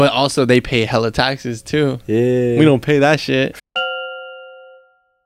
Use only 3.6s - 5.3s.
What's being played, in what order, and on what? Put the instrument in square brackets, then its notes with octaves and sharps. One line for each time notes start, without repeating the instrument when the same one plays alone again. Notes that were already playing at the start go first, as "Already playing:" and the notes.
[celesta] C5 F#5 F6 F7 F#7